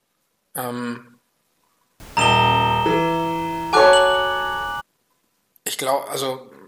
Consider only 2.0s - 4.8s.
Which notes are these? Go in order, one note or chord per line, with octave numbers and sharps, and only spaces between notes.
D#1 A#5 E7 G7
E3
F#4 A4 C#5 G#5 D6 F#6
F#7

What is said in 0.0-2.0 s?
Ähm,